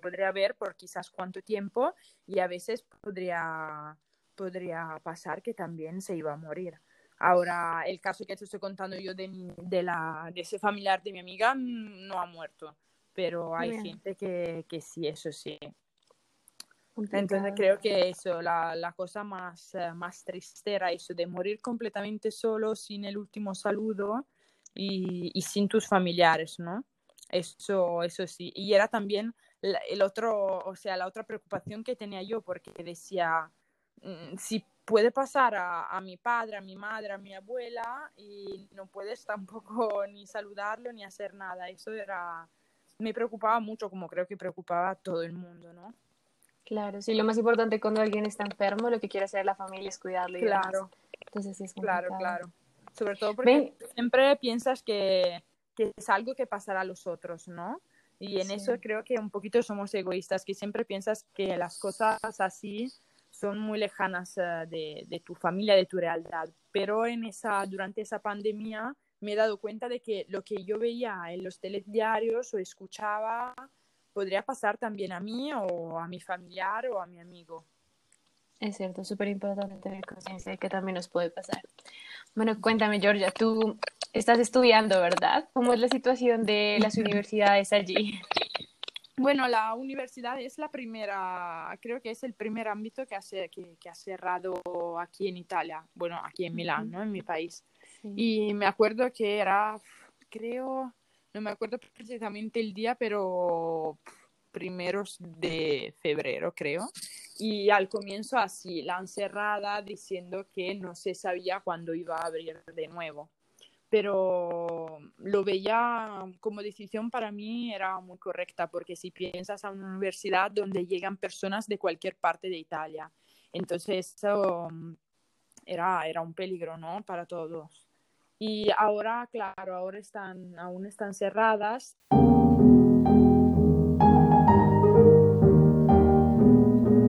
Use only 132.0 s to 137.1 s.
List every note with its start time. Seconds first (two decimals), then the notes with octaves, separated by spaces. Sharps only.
132.11 E2 C#3 G3 A#3 G5
132.59 E2 B2 G#3 B3
133.05 E2 B2 G#3 B3 G5
133.53 E2 D#3 G#3
134.00 E2 D#3 G#3 G#5
134.16 G5
134.31 G#5
134.47 G#2 D#3 G3 A#5
134.59 A#5
134.83 G#4
134.95 G#2 D#3 G3 A#4
135.42 D#2 D#3 G3
135.89 D#2 D#3 G3 G5
136.36 A#2 G#3 B3
136.83 A#2 G#3 B3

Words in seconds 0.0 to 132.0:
podría ver por quizás cuánto tiempo y a veces podría, podría pasar que también se iba a morir. Ahora, el caso que te estoy contando yo de, mi, de, la, de ese familiar de mi amiga mm, no ha muerto, pero hay Bien. gente que, que sí, eso sí. Entonces creo que eso, la, la cosa más, uh, más triste era eso, de morir completamente solo, sin el último saludo y, y, sin tus familiares, ¿no? Eso, eso sí. Y era también la, el otro, o sea, la otra preocupación que tenía yo, porque decía, mmm, si puede pasar a, a, mi padre, a mi madre, a mi abuela, y no puedes tampoco ni saludarlo ni hacer nada. Eso era, me preocupaba mucho, como creo que preocupaba a todo el mundo, ¿no? Claro, sí, lo más importante cuando alguien está enfermo, lo que quiere hacer la familia es cuidarlo. Y claro. Demás. Entonces sí es Claro, claro. Sobre todo porque Ven. siempre piensas que, que, es algo que pasará a los otros, ¿no? Y en sí. eso creo que un poquito somos egoístas, que siempre piensas que las cosas así son muy lejanas uh, de, de, tu familia, de tu realidad. Pero en esa, durante esa pandemia me he dado cuenta de que lo que yo veía en los telediarios o escuchaba podría pasar también a mí o a mi familiar o a mi amigo. Es cierto, súper importante tener conciencia de que también nos puede pasar. Bueno, cuéntame, Georgia, tú estás estudiando, ¿verdad? ¿Cómo es la situación de las universidades allí? Bueno, la universidad es la primera, creo que es el primer ámbito que ha, que, que ha cerrado aquí en Italia, bueno, aquí en Milán, ¿no? En mi país. Y me acuerdo que era, creo, no me acuerdo precisamente el día, pero primeros de febrero, creo. Y al comienzo así, la encerrada diciendo que no se sabía cuándo iba a abrir de nuevo pero lo veía como decisión para mí era muy correcta, porque si piensas a una universidad donde llegan personas de cualquier parte de Italia, entonces eso mm, era, era un peligro, ¿no? Para todos. Y ahora, claro, ahora están, aún están cerradas